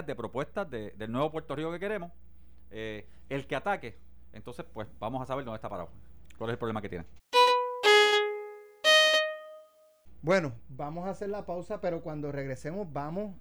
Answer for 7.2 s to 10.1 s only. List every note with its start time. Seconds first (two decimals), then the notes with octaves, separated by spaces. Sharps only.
7.33 B4
7.84 G#4
8.84 D#5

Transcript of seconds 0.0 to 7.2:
de propuestas del nuevo Puerto Rico que queremos. Eh, el que ataque, entonces pues vamos a saber dónde está parado. ¿Cuál es el problema que tiene?